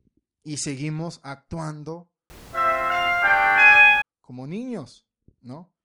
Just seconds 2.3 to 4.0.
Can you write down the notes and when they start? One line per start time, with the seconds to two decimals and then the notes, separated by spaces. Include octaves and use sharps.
2.53 C4 F4 E5
2.87 F5
3.22 A3 D4 G4 G5
3.56 G#5